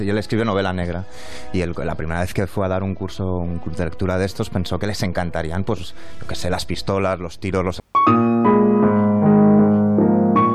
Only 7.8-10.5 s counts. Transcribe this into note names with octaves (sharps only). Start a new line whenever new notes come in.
C#6
A#2 D#6
G#3 B5
G#2
D#3 G#3
G#2
F3 A#3
A#2 C#6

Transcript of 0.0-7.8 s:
Y él escribe novela negra. Y él, la primera vez que fue a dar un curso, un club de lectura de estos, pensó que les encantarían, pues, yo que sé, las pistolas, los tiros, los